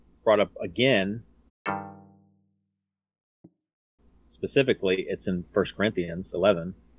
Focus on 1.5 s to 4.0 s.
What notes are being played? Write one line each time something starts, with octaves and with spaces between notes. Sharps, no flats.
G2 D#3 G3 A4